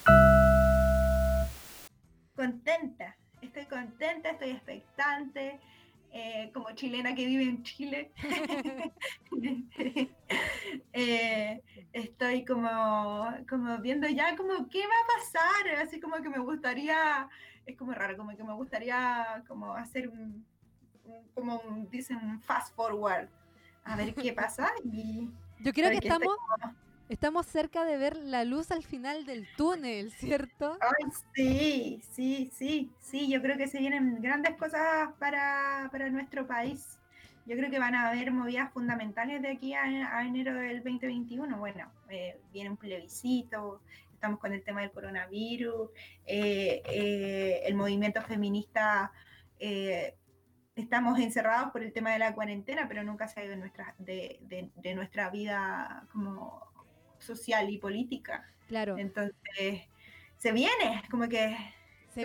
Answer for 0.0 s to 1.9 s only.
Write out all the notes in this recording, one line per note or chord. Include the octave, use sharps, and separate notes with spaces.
C2 E5 E6 F#6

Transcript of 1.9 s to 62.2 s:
contenta. Estoy contenta, estoy expectante. Eh, como chilena que vive en Chile. Eh, estoy como, como viendo ya como qué va a pasar, así como que me gustaría, es como raro, como que me gustaría como hacer un, como dicen, un fast forward, a ver qué pasa y yo creo que estamos, estamos cerca de ver la luz al final del túnel, ¿cierto? Ay, sí, sí, sí, sí. Yo creo que se vienen grandes cosas para, nuestro país. Yo creo que van a haber movidas fundamentales de aquí a, enero del 2021. Bueno, eh, viene un plebiscito, estamos con el tema del coronavirus, eh, eh, el movimiento feminista estamos encerrados por el tema de la cuarentena, pero nunca se ha ido nuestra, de, de, nuestra vida como social y política. Claro. Entonces, se viene, como que, se